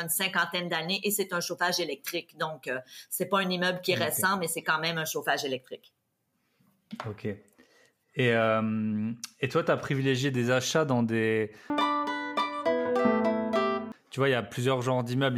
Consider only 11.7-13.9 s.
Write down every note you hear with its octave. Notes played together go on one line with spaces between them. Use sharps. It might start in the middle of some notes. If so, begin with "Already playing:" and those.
Already playing: D4
D5 B5 D6
B4
D5 B5 D6
B3 E4
B3
G4 E5
A3
E4
G4 E5